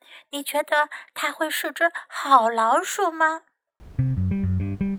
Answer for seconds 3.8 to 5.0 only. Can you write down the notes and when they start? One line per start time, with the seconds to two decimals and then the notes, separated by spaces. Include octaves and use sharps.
3.99 C3
4.17 F#2
4.31 G3
4.43 F#2
4.60 G2
4.81 G3